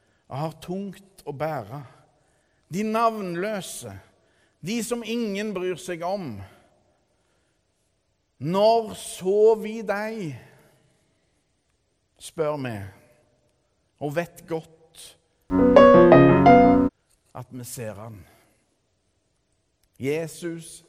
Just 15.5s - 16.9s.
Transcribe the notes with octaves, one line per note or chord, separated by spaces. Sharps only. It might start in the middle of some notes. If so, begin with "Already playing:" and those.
Already playing: F#2
B3
B3 C#5
F3
C#3 D#5
F#2
B3 F5
F#2